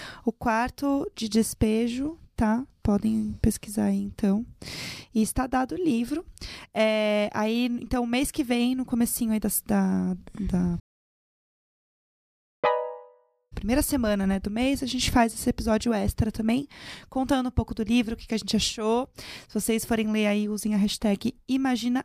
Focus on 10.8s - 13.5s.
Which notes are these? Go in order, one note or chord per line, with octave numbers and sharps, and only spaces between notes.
B4 D5 D#5 G#5 A#5 B5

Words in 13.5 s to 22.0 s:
primeira semana, né, do mês, a gente faz esse episódio extra também, contando um pouco do livro, o que, que a gente achou. Se vocês forem ler aí, usem a hashtag Imagina